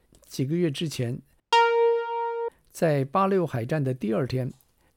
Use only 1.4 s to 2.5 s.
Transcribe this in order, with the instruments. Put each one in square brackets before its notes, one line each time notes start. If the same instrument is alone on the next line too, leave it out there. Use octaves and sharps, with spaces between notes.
[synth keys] A#4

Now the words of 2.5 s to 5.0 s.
在八六海战的第二天，